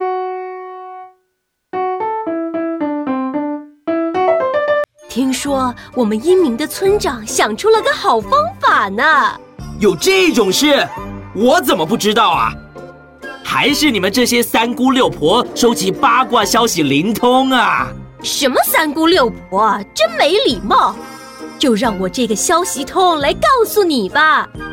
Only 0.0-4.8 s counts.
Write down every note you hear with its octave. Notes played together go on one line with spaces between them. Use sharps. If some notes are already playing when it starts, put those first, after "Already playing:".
Already playing: F#4
F#4
A4
E4
E4
D4
C4
D4
E4
F#4
E5
C5
D5
D5